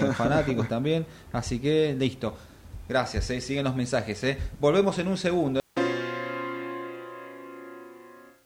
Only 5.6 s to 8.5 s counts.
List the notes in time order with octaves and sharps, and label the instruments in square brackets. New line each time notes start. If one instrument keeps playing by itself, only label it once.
[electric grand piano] B2 C#4 F4 C5